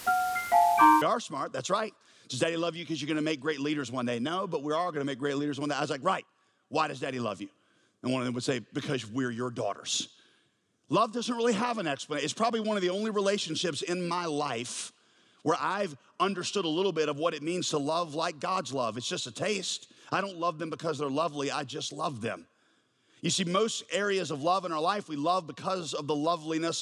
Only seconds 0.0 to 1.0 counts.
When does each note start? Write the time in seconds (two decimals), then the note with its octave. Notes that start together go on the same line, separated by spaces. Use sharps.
0.06 F#5 F6
0.35 F6 C7
0.52 F5 G#5 A5
0.78 D#4 A#5 C6 D6 G6 D7